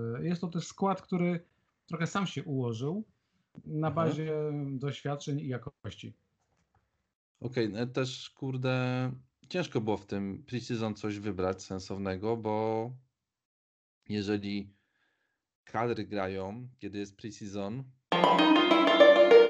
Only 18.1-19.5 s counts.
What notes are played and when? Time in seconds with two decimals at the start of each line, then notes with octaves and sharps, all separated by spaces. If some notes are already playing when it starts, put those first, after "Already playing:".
18.12 F3
18.24 B5
18.38 D#4
18.56 F4
18.71 E4
18.87 F4
19.00 D5
19.16 F4
19.31 A#4